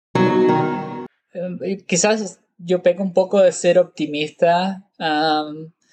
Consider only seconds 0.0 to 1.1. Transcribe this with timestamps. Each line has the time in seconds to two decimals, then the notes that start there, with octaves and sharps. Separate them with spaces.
0.15 F#3 G3 B3 D#4 F#4
0.49 D#3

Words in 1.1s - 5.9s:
Eh, quizás yo pego un poco de ser optimista.